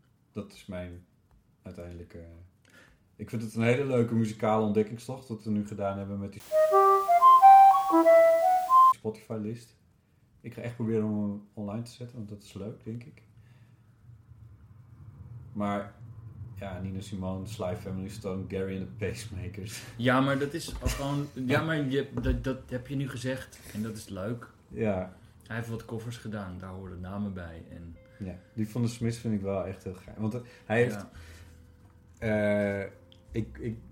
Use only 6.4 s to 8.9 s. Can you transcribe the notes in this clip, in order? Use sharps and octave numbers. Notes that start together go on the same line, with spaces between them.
D#5
G4
F5
C6
G5
C#6
E4
E5
F#5
C6